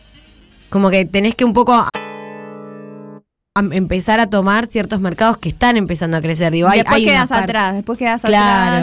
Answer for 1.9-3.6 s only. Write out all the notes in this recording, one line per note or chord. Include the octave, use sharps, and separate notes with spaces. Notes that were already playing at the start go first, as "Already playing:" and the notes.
D3 G#3 A4 B4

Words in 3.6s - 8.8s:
empezar a tomar ciertos mercados que están empezando a crecer. Digo, hay, después hay quedas atrás, después quedas Claro.